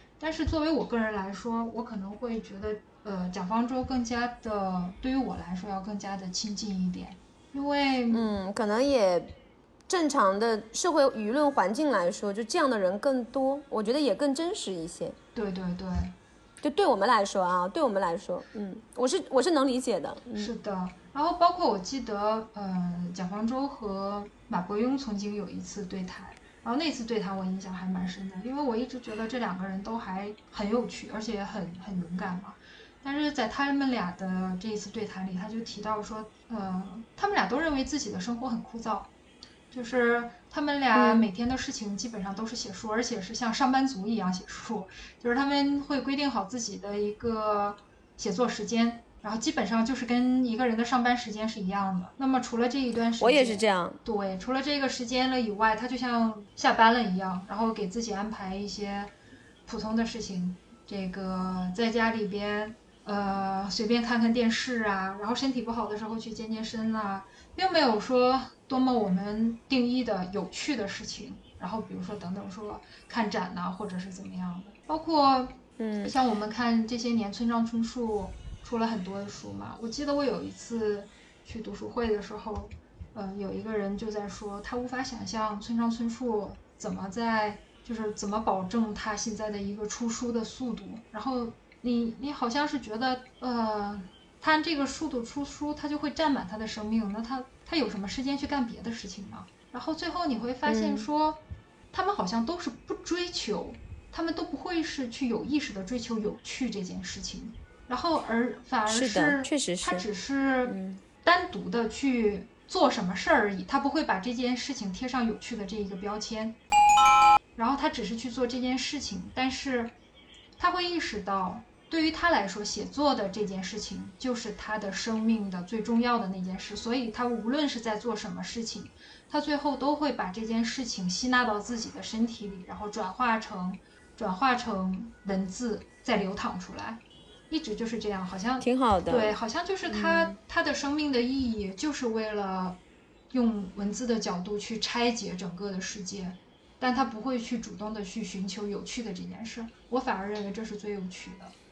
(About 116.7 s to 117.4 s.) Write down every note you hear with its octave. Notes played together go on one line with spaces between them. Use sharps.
G#5 F7
D#7
C6 E6
D7
G#5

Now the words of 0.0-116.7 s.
但是作为我个人来说，我可能会觉得，呃，蒋方舟更加的，对于我来说要更加的亲近一点，因为，嗯，可能也。正常的社会舆论环境来说，就这样的人更多，我觉得也更真实一些。对对对，就对我们来说啊，对我们来说，嗯，我是我是能理解的。是的，然后包括我记得，呃，蒋方舟和马伯庸曾经有一次对谈，然后那次对谈我印象还蛮深的，因为我一直觉得这两个人都还很有趣，而且很很勇敢嘛。但是在他们俩的这一次对谈里，他就提到说，呃，他们俩都认为自己的生活很枯燥。就是他们俩每天的事情基本上都是写书，而且是像上班族一样写书。就是他们会规定好自己的一个写作时间，然后基本上就是跟一个人的上班时间是一样的。那么除了这一段时间，我也是这样。对，除了这个时间了以外，他就像下班了一样，然后给自己安排一些普通的事情。这个在家里边，呃，随便看看电视啊，然后身体不好的时候去健健身啊，并没有说。多么我们定义的有趣的事情，然后比如说等等说看展呐，或者是怎么样的，包括嗯，像我们看这些年村上春树出了很多的书嘛。我记得我有一次去读书会的时候，嗯，有一个人就在说他无法想象村上春树怎么在就是怎么保证他现在的一个出书的速度。然后你你好像是觉得呃，他这个速度出书，他就会占满他的生命，那他。他有什么时间去干别的事情呢？然后最后你会发现说，他们好像都是不追求，他们都不会是去有意识的追求有趣这件事情，然后而反而是确实是他只是单独的去做什么事儿而已，他不会把这件事情贴上有趣的这一个标签，